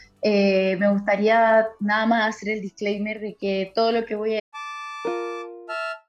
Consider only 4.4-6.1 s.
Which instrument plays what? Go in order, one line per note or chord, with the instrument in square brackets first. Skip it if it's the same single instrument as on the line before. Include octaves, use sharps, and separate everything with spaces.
[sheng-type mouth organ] A5 D6
[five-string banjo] F4 A#4
[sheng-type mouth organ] E5 A5 F6